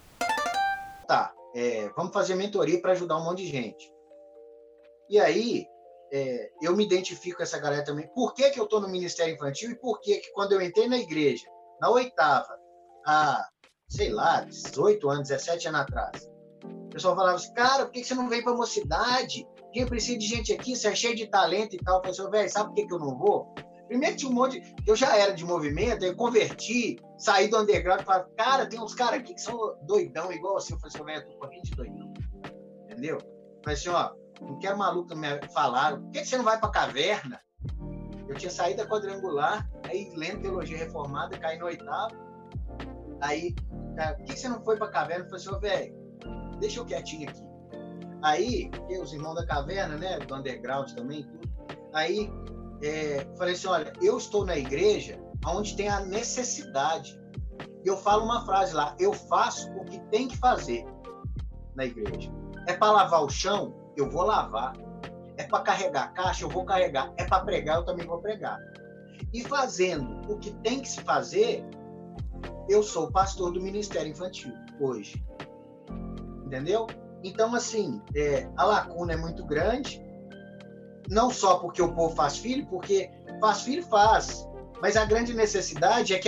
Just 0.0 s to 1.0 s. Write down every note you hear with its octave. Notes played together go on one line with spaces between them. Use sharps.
F5
A5
D5
F5
G5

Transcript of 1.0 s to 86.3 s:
tá, é, vamos fazer mentoria para ajudar um monte de gente. E aí, é, eu me identifico com essa galera também. Por que, que eu estou no Ministério Infantil e por que, que quando eu entrei na igreja, na oitava, há, sei lá, 18 anos, 17 anos atrás, o pessoal falava assim, cara, por que, que você não vem para mocidade? Quem precisa de gente aqui, você é cheio de talento e tal. Eu falei assim, velho, sabe por que, que eu não vou? Primeiro tinha um monte. Eu já era de movimento, eu converti, saí do underground e falei, cara, tem uns caras aqui que são doidão, igual assim. Eu falei assim, velho, tô correndo de doidão. Entendeu? Eu falei assim, ó, não quero maluco me falar, por que, você não vai pra caverna? Eu tinha saído da quadrangular, Aí lendo teologia reformada, caí no oitavo. Aí, por que você não foi pra caverna? Eu falei assim, velho, deixa eu quietinho aqui. Aí, os irmãos da caverna, né, do underground também, tudo. Aí, é, falei assim, olha, eu estou na igreja onde tem a necessidade. Eu falo uma frase lá, eu faço o que tem que fazer na igreja. É para lavar o chão, eu vou lavar. É para carregar a caixa, eu vou carregar. É para pregar, eu também vou pregar. E fazendo o que tem que se fazer, eu sou pastor do Ministério Infantil hoje. Entendeu? Então, assim, é, a lacuna é muito grande, não só porque o povo faz filho, porque faz filho, faz. Mas a grande necessidade é que